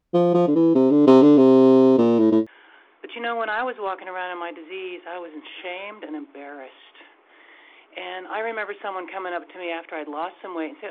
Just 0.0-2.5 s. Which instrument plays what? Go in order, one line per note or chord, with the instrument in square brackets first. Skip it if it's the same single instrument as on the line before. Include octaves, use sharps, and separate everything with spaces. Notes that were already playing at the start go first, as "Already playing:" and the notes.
[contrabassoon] F3
F3
D3
E3
C3
D3
C3
D3
C3
A#2
A2
A2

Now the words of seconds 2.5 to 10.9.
But you know, when I was walking around in my disease, I was ashamed and embarrassed. And I remember someone coming up to me after I'd lost some weight and said,